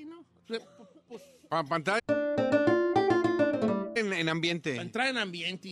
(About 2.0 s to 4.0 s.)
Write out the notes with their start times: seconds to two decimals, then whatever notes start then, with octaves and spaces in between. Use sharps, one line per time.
2.09 D4
2.38 C4
2.52 D4
2.67 F4
2.96 G4
3.10 F4
3.24 F4
3.39 D4
3.53 C4
3.62 A3
3.68 G3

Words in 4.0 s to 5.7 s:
en, en ambiente. Para entrar en ambiente.